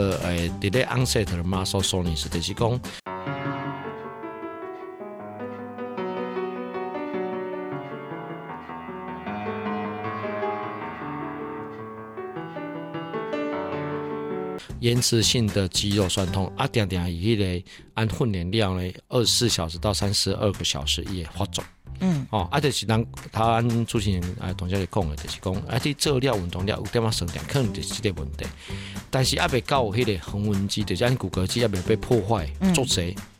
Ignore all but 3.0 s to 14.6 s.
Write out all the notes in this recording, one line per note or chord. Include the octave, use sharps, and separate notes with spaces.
F#2
C#3
C#3
C#3
A3
A3
E4
E4
F#4
F#4
G#3
G#2
B3
B3
B3
F#3
B3
F#4
B3
F#4
D4
F#3
F#3
D4
C#3
A3
E3
E3
E2
E2
F#3
E2
G#2
A3
G#2
G#2
A2
G#3
G#4
A2
E2
D3
E4
A3
A2
A2
A2
F#4
E3
D4
E3
E3
A3
D4
F#2
D3
A3
A3
F#3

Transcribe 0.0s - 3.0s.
诶 delay onset muscle soreness，就是讲